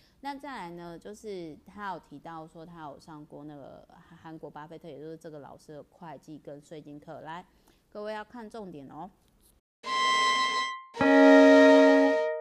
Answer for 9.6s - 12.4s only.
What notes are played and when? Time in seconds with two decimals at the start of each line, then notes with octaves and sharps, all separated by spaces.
9.88 C6 B6
11.01 C#4 A#4 D#5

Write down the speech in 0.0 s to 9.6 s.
那再来呢，就是他有提到说他有上过那个韩国巴菲特，也就是这个老师的会计跟税金课。来，各位要看重点哦。